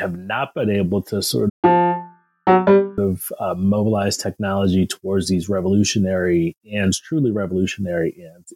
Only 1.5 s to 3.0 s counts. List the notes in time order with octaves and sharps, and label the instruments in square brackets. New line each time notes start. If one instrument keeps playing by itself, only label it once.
[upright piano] F3
F#3
G3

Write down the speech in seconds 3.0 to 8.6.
of uh, mobilize technology towards these revolutionary ends, truly revolutionary ends,